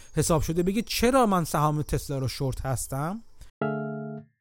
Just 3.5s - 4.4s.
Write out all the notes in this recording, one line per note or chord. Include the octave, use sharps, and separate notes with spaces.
D3 A3 G#4 E5 F5 F6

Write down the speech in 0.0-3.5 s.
حساب شده بگه چرا من سهام تسلا رو شورت هستم؟